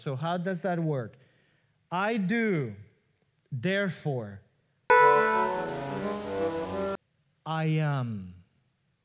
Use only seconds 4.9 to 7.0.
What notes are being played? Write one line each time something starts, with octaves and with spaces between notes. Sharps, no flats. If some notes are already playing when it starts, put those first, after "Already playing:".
Already playing: A4 B4
D3
A3
F#3
E2
C#3
G2
G#3
G2
E3
F#2
G3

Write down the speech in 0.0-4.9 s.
So, how does that work? I do, therefore,